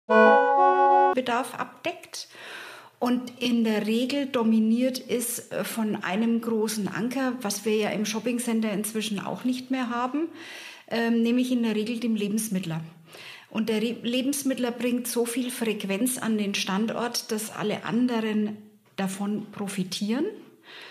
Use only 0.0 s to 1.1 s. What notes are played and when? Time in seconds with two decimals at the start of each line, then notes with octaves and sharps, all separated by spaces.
0.10 A3 B4
0.26 C#4
0.42 C#4
0.57 F#4
0.73 C#4
0.90 F#4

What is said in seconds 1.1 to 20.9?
Bedarf abdeckt und in der Regel dominiert ist äh, von einem großen Anker, was wir ja im Shoppingcenter inzwischen auch nicht mehr haben, ähm, nämlich in der Regel dem Lebensmittler. Und der Lebensmittler bringt so viel Frequenz an den Standort, dass alle anderen davon profitieren.